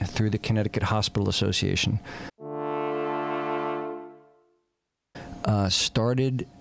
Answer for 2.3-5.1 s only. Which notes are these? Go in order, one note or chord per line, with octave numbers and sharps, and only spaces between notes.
D3 A3 F4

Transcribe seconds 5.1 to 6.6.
uh, started